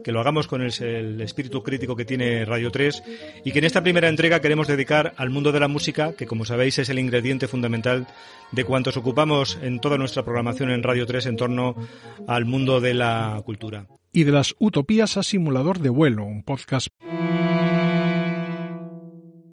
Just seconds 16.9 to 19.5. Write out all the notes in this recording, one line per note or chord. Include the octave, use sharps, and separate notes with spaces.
E3 F3 E4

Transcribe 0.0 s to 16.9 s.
que lo hagamos con el, espíritu crítico que tiene Radio 3 y que en esta primera entrega queremos dedicar al mundo de la música, que como sabéis es el ingrediente fundamental de cuantos ocupamos en toda nuestra programación en Radio 3 en torno al mundo de la cultura y de las utopías a Simulador de Vuelo, un podcast